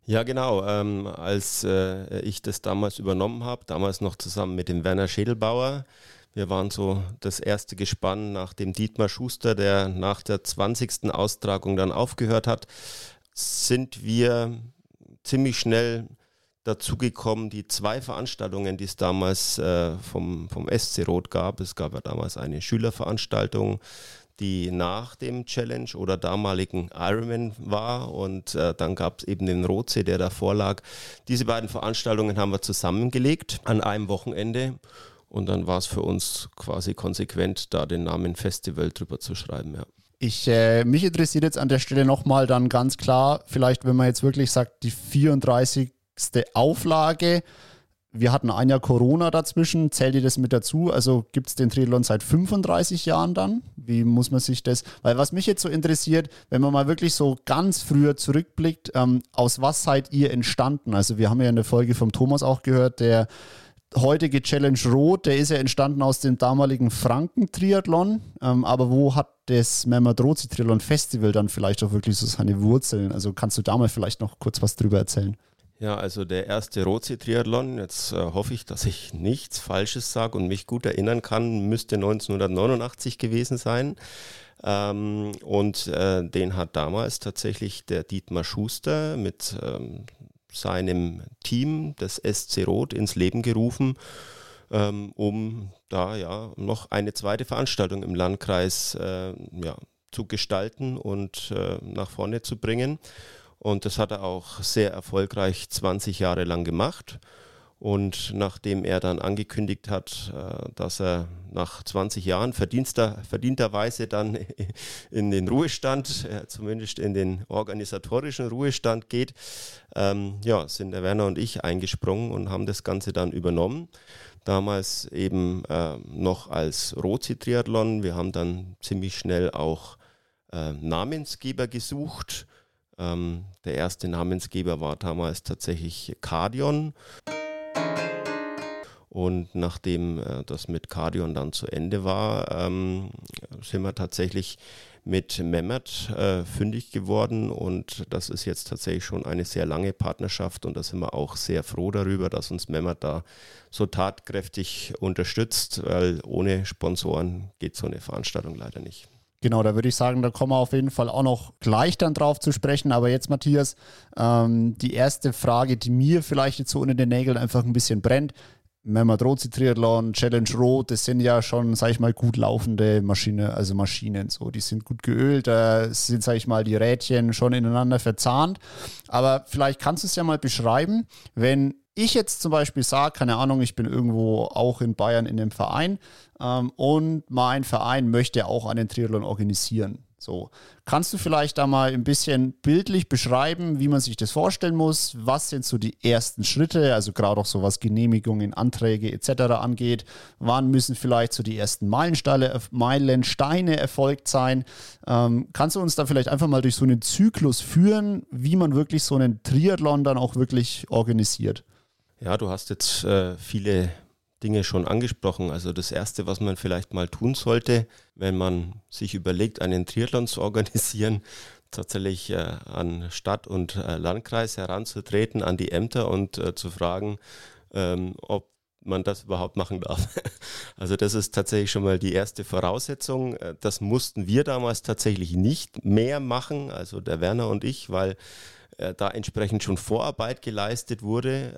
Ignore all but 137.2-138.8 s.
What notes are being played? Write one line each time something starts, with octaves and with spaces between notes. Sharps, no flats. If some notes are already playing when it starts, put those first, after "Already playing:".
D#4 A#4
D3 E3 G#3 C#4 D#4 F4
F3 F4 G#4 C5 F5
D4 D#4 G#4
D#4 F4